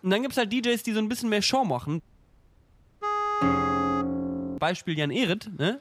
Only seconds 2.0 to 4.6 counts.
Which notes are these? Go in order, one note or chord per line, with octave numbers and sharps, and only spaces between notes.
G#4
F1 C#4 C7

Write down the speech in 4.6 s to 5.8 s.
Beispiel Jan Erit, ne?